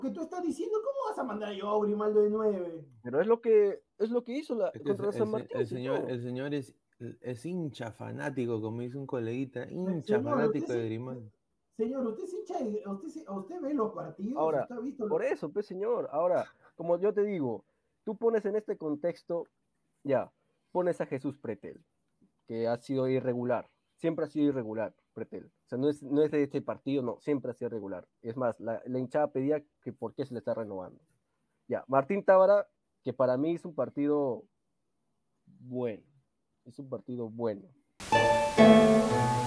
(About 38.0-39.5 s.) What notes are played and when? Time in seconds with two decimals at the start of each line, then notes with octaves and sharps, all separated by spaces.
38.12 D5 A5
38.57 D#2 A3 B3 A4 E5
39.10 B2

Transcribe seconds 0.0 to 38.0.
que tú estás diciendo. ¿Cómo vas a mandar a yo Grimaldo de 9? Pero es lo que es lo que hizo la, Es que contra el, San Martín. el señor, no. el señor es, es hincha fanático, como dice un coleguita, hincha Señor, fanático usted de Grimaldo. Señor, usted es hincha, de- usted, se- usted ve los partidos, Ahora, usted ha visto Por eso, pues señor. Ahora, como yo te digo, tú pones en este contexto, ya, pones a Jesús Pretel, que ha sido irregular. Siempre ha sido irregular, Pretel. O sea, no es, de este partido, no, siempre ha sido irregular. Es más, la, la hinchada pedía que por qué se le está renovando. Ya, Martín Tábara, que para mí es un partido bueno. Es un partido bueno.